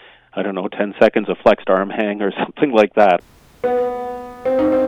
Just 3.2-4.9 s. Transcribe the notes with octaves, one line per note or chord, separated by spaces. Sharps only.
B3
C4
D#4
C4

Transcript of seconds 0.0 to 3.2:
I don't know, ten seconds of flexed arm hang or something like that.